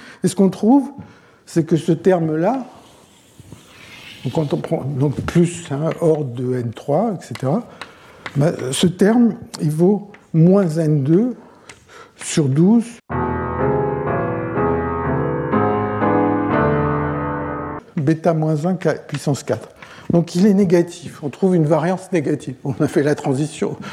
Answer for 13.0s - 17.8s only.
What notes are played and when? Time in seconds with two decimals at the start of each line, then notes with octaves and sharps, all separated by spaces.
13.09 F1 E2 B2
13.58 D2 C3 F3 G#3
14.07 B1 A2 E3
14.55 E2 C3 G#3
15.04 D2 C3 E3 A3
15.52 A1 G#2 G#3 C4
16.01 G#2 E3 B3 D4 G#4
16.49 F1 E2 D3 A3 D4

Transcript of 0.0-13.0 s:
Et ce qu'on trouve, c'est que ce terme-là, quand on prend donc plus hein, ordre de n3, etc., bah, ce terme, il vaut moins n2 sur 12